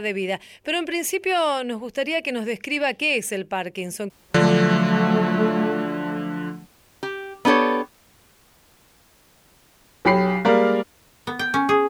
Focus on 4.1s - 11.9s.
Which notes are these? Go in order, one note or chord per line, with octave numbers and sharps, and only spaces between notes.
D3 F3 F#3 A3 D4
G4
B3 D4 G4 A4 C#5
B1 F#3 G4 B5 C7
G3 G#3 A#3 A#4 D5 F5
B3
G5
C#4
G#4